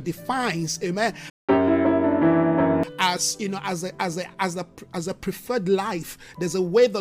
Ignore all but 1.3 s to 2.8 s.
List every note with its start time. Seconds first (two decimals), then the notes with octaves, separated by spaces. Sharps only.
1.49 F#2 G4
1.68 E4
1.85 F#2 E4
2.04 D4
2.21 E3 E4
2.58 F#2 E4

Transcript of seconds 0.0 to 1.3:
defines, amen,